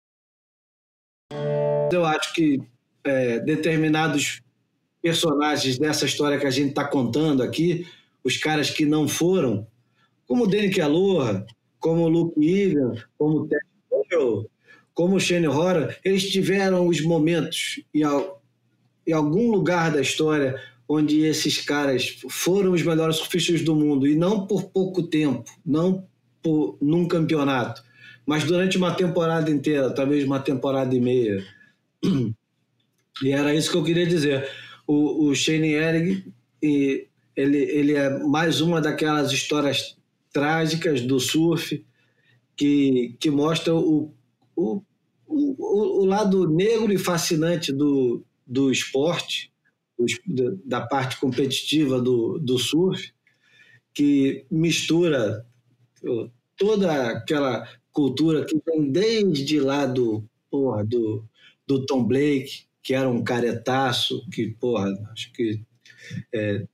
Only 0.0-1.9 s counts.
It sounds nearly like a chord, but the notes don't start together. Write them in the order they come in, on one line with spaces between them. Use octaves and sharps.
D3 A3 D4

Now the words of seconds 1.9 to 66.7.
eu acho que é, determinados personagens dessa história que a gente está contando aqui, os caras que não foram, como o Danny Kelloha, como o Luke Egan, como o Ted Burrow, como o Shane Horan, eles tiveram os momentos em, em algum lugar da história onde esses caras foram os melhores surfistas do mundo e não por pouco tempo, não por num campeonato, mas durante uma temporada inteira, talvez uma temporada e meia. E era isso que eu queria dizer. O, o Shane Ehring, ele, ele é mais uma daquelas histórias trágicas do surf que, que mostra o, o, o, o lado negro e fascinante do, do esporte, do, da parte competitiva do, do surf, que mistura toda aquela cultura que vem desde lá do, porra, do, do Tom Blake, que era um caretaço, que, porra, acho que é,